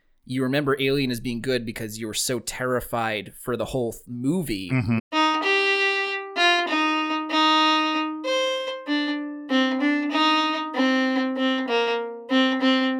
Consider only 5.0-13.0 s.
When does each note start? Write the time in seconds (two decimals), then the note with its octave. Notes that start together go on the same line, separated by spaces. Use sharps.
5.13 D#4
5.44 G4
6.37 F4
6.68 D#4
7.31 D#4
8.25 C5
8.87 D4
9.50 C4
9.81 D4
10.12 D#4
10.75 C4
11.37 C4
11.68 A#3
12.31 C4
12.62 C4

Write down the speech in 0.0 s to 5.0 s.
you remember Alien as being good because you were so terrified for the whole movie, mm-hmm.